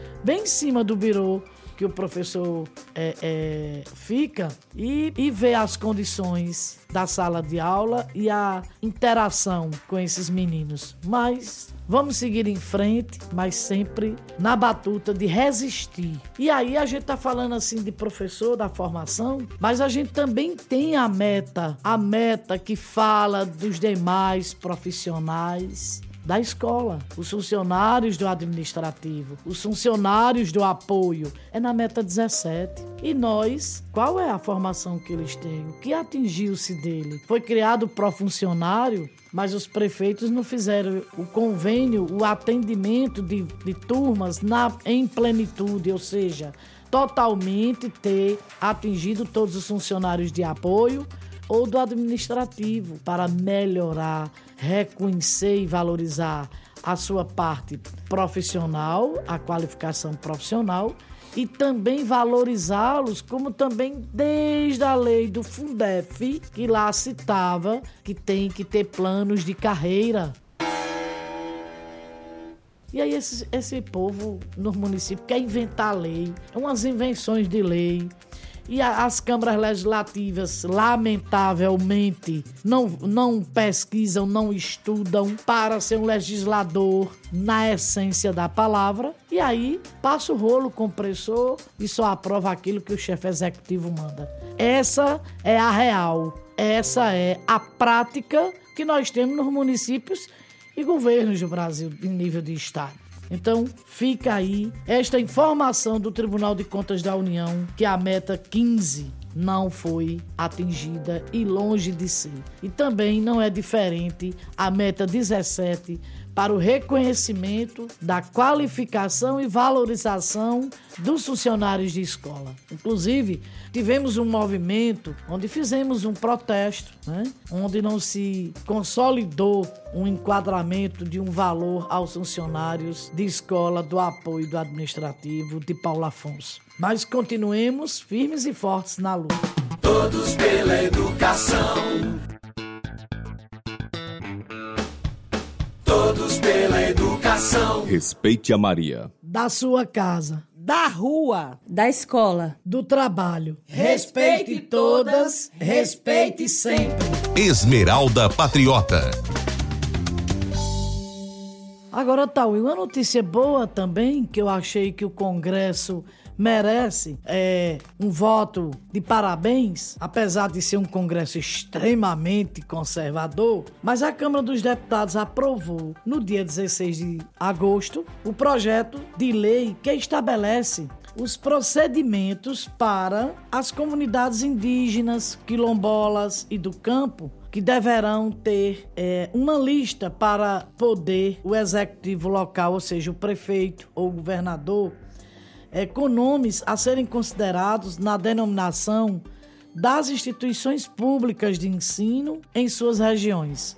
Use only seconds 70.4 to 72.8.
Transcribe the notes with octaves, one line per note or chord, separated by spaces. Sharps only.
E2 D#4 E4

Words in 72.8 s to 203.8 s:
E aí esse, esse povo no município quer inventar lei, é umas invenções de lei e a, as câmaras legislativas, lamentavelmente, não, não pesquisam, não estudam para ser um legislador na essência da palavra. E aí passa o rolo compressor e só aprova aquilo que o chefe executivo manda. Essa é a real. Essa é a prática que nós temos nos municípios e governos do Brasil em nível de estado. Então, fica aí esta informação do Tribunal de Contas da União que a meta 15 não foi atingida e longe de ser. E também não é diferente a meta 17 para o reconhecimento da qualificação e valorização dos funcionários de escola. Inclusive, tivemos um movimento onde fizemos um protesto, né? onde não se consolidou um enquadramento de um valor aos funcionários de escola do apoio do administrativo de Paulo Afonso. Mas continuemos firmes e fortes na luta. Todos pela educação. Todos pela educação. Respeite a Maria. Da sua casa. Da rua. Da escola. Do trabalho. Respeite todas, respeite sempre. Esmeralda Patriota. Agora, Tauí, uma notícia boa também, que eu achei que o Congresso merece é, um voto de parabéns, apesar de ser um Congresso extremamente conservador, mas a Câmara dos Deputados aprovou no dia 16 de agosto o projeto de lei que estabelece os procedimentos para as comunidades indígenas, quilombolas e do campo que deverão ter é, uma lista para poder o executivo local, ou seja, o prefeito ou o governador, é, com nomes a serem considerados na denominação das instituições públicas de ensino em suas regiões.